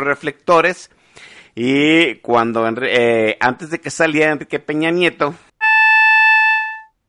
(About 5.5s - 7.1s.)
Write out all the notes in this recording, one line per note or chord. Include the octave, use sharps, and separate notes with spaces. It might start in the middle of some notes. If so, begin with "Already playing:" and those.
A5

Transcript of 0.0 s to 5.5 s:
reflectores. Y cuando eh, antes de que saliera Enrique Peña Nieto,